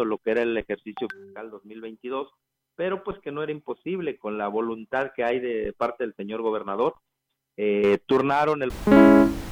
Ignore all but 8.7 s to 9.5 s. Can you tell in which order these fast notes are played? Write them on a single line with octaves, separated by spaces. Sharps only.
G#3 C#4 E4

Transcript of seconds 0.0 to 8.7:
lo que era el ejercicio fiscal 2022 pero pues que no era imposible con la voluntad que hay de parte del señor gobernador. Eh, turnaron el